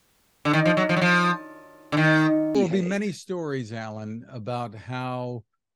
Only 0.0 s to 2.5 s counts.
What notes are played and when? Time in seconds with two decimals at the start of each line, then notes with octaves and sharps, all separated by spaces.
0.45 D3
0.53 D#3
0.65 F3
0.77 F#3
0.89 F3
0.96 F#3
1.01 F3
1.92 D3
1.97 D#3